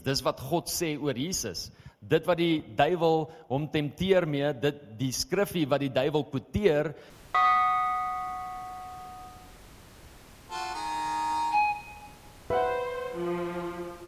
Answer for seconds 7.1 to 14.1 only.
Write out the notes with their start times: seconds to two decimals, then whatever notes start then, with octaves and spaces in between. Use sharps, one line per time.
7.35 F#5 C#6 D#6 B6
10.50 F4 F#4 A4
10.74 D#3 G#4 A#5
11.52 G#5
12.50 B4 C5 E5 F#5
13.16 F3